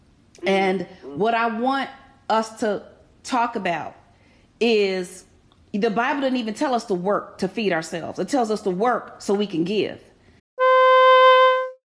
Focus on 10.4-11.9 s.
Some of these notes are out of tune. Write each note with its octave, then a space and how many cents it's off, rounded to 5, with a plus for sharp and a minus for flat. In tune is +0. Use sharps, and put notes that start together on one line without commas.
C5 -25